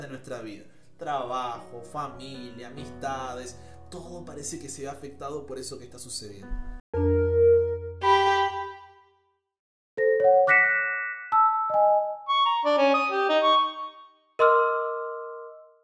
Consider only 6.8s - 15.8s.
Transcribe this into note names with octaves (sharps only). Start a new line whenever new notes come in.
F2 D4 A#4
G4 B5
A4 C5 A#6
C#5 F#5
D6 F#6 A#6 B6 C#7 E7
A5 E6
D#5 G#5
C#6
A#5
D4
C#4
D#6
G4
D#4
C#6
A#4 D#5 C6 D6 E6 F6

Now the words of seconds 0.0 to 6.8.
de nuestra vida. Trabajo, familia, amistades, todo parece que se ve afectado por eso que está sucediendo.